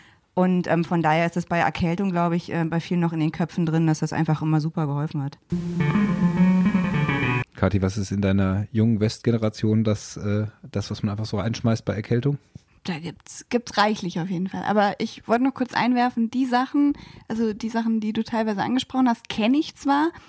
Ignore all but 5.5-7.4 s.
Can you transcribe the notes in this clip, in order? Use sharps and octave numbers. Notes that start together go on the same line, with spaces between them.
F3
D3
G#3
F3
F3
F#3
G#3
F#3
F3
D3
C#3
B2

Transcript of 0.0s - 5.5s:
Und ähm, von daher ist es bei Erkältung, glaube ich, äh, bei vielen noch in den Köpfen drin, dass das einfach immer super geholfen hat.